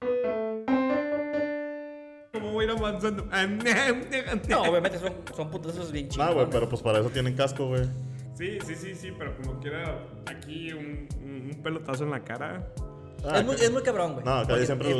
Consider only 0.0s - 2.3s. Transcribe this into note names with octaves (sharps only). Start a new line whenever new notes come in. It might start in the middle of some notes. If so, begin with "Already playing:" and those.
B3
A3
C4
D4
D4
D4